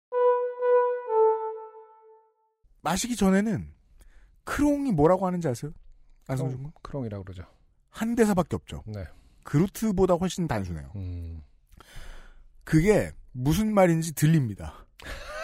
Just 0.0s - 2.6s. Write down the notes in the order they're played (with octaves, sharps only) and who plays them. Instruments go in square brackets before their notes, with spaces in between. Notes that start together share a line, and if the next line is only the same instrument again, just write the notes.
[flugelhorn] B4
B4
A4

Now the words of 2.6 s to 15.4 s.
마시기 전에는 크롱이 뭐라고 하는지 아세요? 안성준 군? 크롱이라고 그러죠. 한 대사밖에 없죠. 네. 그루트보다 훨씬 단순해요. 음, 그게 무슨 말인지 들립니다.